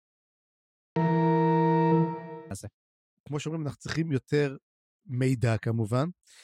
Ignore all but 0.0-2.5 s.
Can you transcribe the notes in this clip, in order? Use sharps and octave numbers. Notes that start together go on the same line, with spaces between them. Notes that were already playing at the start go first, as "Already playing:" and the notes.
E3 A#4